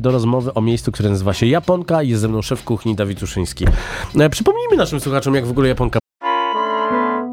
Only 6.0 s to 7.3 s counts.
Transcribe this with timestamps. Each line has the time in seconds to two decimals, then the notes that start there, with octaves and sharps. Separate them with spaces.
6.23 C#4 F4 A#4 B5
6.54 A3 C#4 D4 C6
6.91 B3 B4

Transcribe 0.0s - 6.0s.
do rozmowy o miejscu, które nazywa się Japonka. Jest ze mną szef kuchni Dawid Uszyński. E, Przypomnijmy naszym słuchaczom, jak w ogóle Japonka